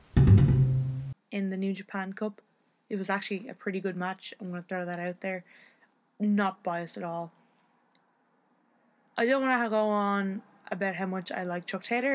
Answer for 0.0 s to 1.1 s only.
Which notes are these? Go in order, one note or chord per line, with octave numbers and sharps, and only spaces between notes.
C3
G2
C#3
C3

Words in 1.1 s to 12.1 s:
in the New Japan Cup it was actually a pretty good match. I'm going to throw that out there. Not biased at all. I don't want to go on about how much I like Chuck Taylor.